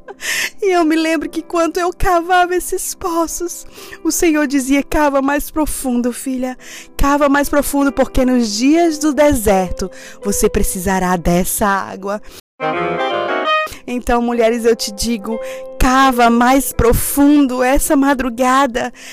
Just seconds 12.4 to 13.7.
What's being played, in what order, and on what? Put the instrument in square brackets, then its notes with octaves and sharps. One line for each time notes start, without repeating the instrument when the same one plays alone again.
[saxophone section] D#3 C4
E2 F3
C4 E4 G4 G#4 C5
G#2 D#3 G3 F4 D5
A#3 C4 C#4 D#4 F#4 E5
D#5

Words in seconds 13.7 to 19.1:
Então, mulheres, eu te digo: cava mais profundo essa madrugada,